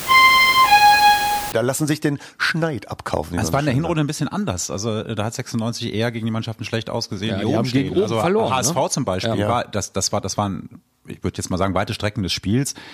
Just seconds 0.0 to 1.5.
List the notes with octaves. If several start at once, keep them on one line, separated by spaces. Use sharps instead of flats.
C6
G#5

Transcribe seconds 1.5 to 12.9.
Da lassen sich den Schneid abkaufen. Es war in der Hinrunde ein bisschen anders. Also äh, da hat 96 eher gegen die Mannschaften schlecht ausgesehen, ja, die, die haben gegen also verloren. HSV ne? zum Beispiel ja. war das das war das waren ich würde jetzt mal sagen weite Strecken des Spiels